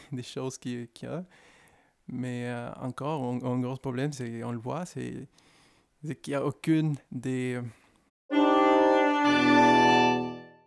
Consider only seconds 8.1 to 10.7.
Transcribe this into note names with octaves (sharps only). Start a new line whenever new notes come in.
D4 D#4 G4 C5
E2 B2 D5 A5